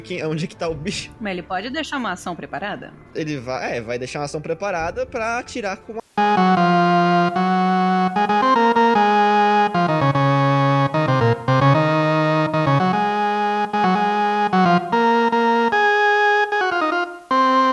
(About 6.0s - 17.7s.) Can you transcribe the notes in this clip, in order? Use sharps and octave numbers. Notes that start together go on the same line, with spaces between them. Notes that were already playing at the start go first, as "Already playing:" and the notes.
G#3
F#3
F3
F#3
G#3
G#3
C4
A#3
A#3
G#3
F3
D#3
C#3
C#3
D#3
C3
A#2
C3
C#3
D#3
D#3
C#3
F#3
G#3
G#3
F#3
G#3
F#3
F3
A#3
A#3
G#4
G#4
F#4
F4
D#4
F4
C4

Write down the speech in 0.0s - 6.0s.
que, onde que tá o bicho. Mas ele pode deixar uma ação preparada? Ele vai, é, vai deixar uma ação preparada para atirar com